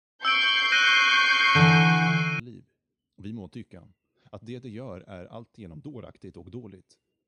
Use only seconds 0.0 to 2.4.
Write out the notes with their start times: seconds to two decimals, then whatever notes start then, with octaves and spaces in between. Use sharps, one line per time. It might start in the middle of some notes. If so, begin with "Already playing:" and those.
0.25 C#6 E6 G6 C7 D7
0.72 F#6 A#6 D#7
1.55 D3 E3 D#7